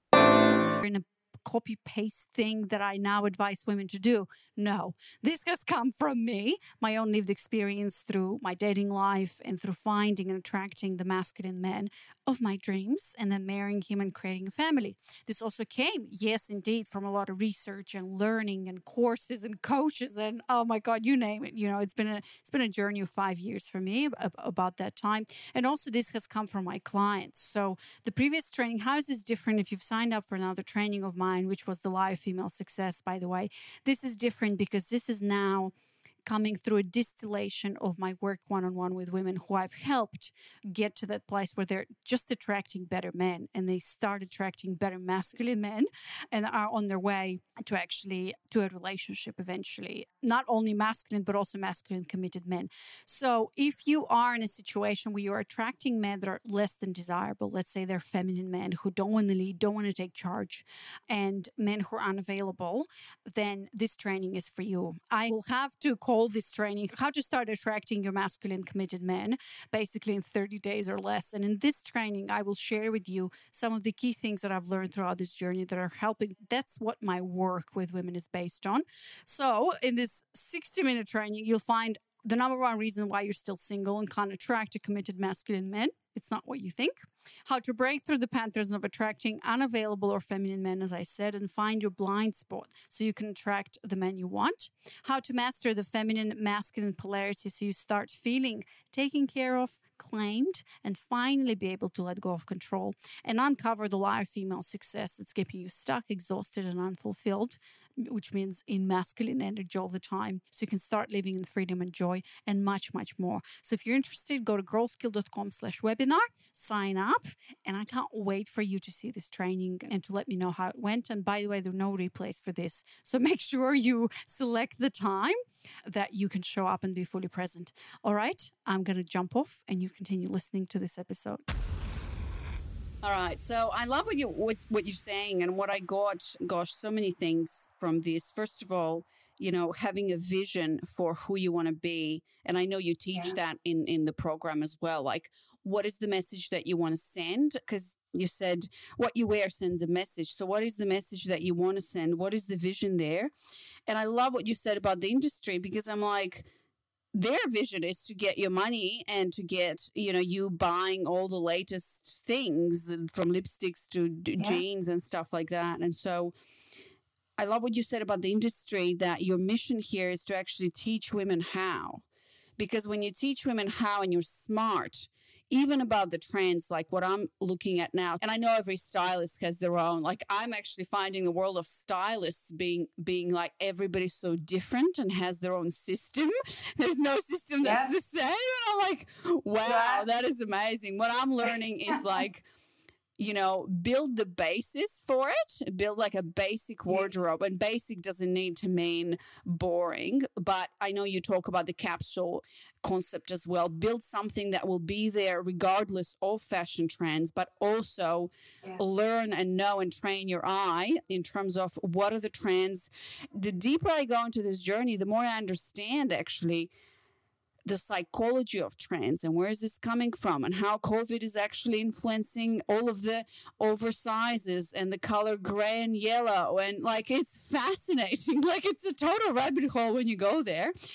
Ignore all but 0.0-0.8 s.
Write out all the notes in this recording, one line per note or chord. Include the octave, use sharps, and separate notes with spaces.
A1 A3 C4 D4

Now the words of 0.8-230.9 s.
in a copy paste thing that I now advise women to do. No, this has come from me, my own lived experience through my dating life and through finding and attracting the masculine men of my dreams and then marrying him and creating a family. This also came, yes, indeed, from a lot of research and learning and courses and coaches and oh my God, you name it. You know, it's been a it's been a journey of five years for me about that time. And also this has come from my clients. So the previous training, how is this different if you've signed up for another training of mine? Which was the live female success, by the way. This is different because this is now coming through a distillation of my work one on one with women who I've helped get to that place where they're just attracting better men and they start attracting better masculine men and are on their way to actually to a relationship eventually. Not only masculine, but also masculine committed men. So if you are in a situation where you're attracting men that are less than desirable, let's say they're feminine men who don't want to lead, don't want to take charge, and men who are unavailable, then this training is for you. I will have to call this training how to start attracting your masculine committed men, basically in 30 days or less. And in this training, I will share with you some of the key things that I've learned throughout this journey that are helping. That's what my work with women is based on. So, in this 60 minute training, you'll find the number one reason why you're still single and can't attract a committed masculine men. It's not what you think. How to break through the patterns of attracting unavailable or feminine men, as I said, and find your blind spot so you can attract the men you want. How to master the feminine masculine polarity so you start feeling taken care of, claimed, and finally be able to let go of control and uncover the of female success that's keeping you stuck, exhausted, and unfulfilled, which means in masculine energy all the time. So you can start living in freedom and joy and much, much more. So if you're interested, go to girlskill.com slash webinar, sign up, and I can't wait for you to see this training and to let me know how it went. And by the way, there are no replays for this. So make sure you select the time that you can show up and be fully present. All right, I'm going to jump off and you continue listening to this episode. All right. So I love what you what, what you're saying and what I got. Gosh, so many things from this. First of all, you know, having a vision for who you want to be, and I know you teach yeah. that in in the program as well. Like, what is the message that you want to send? Because you said what you wear sends a message. So, what is the message that you want to send? What is the vision there? And I love what you said about the industry because I'm like their vision is to get your money and to get you know you buying all the latest things from lipsticks to yeah. jeans and stuff like that and so i love what you said about the industry that your mission here is to actually teach women how because when you teach women how and you're smart even about the trends, like what I'm looking at now. And I know every stylist has their own. Like I'm actually finding the world of stylists being being like everybody's so different and has their own system. There's no system that's the same. And I'm like, wow, that is amazing. What I'm learning is like you know, build the basis for it, build like a basic wardrobe. And basic doesn't need to mean boring, but I know you talk about the capsule concept as well. Build something that will be there regardless of fashion trends, but also yeah. learn and know and train your eye in terms of what are the trends. The deeper I go into this journey, the more I understand actually the psychology of trends and where is this coming from and how COVID is actually influencing all of the oversizes and the color gray and yellow. And like, it's fascinating. Like, it's a total rabbit hole when you go there.